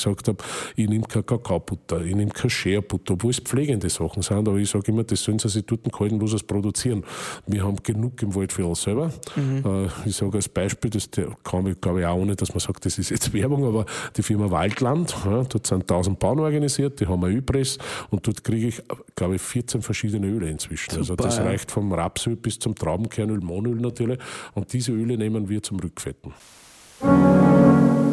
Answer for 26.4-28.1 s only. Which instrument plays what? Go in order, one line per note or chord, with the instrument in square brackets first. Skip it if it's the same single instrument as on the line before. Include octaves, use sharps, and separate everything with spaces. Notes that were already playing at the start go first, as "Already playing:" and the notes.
[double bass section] E2 D3 F#3 A#3 C#4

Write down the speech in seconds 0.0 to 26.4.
gesagt habe, ich nehme kein Kakaobutter, ich nehme kein Scherbutter, obwohl es pflegende Sachen sind, aber ich sage immer, das sollen sie sich dort halten, wo sie es produzieren. Wir haben genug im Wald für alles selber. Mhm. Äh, ich sage als Beispiel, das kann ich, glaube ich, auch ohne, dass man sagt, das ist jetzt Werbung, aber die Firma Waldland, ja, dort sind 1000 Bauern organisiert, die haben eine Ölpress und dort kriege ich, glaube ich, 14 verschiedene Öle inzwischen. Also Super, also das ja. reicht vom Rapsöl bis zum Traubenkernöl, Mohnöl natürlich. Und diese Öle nehmen wir zum Rückfetten.